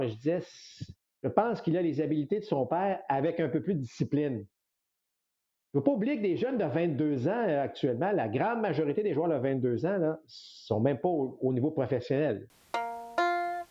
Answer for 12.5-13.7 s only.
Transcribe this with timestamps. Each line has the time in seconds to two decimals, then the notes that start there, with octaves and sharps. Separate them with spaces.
12.74 A#3
13.18 F4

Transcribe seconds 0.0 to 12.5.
Et je disais Je pense qu'il a les habiletés de son père avec un peu plus de discipline. Il ne faut pas oublier que des jeunes de 22 ans euh, actuellement, la grande majorité des joueurs de 22 ans ne sont même pas au, niveau professionnel.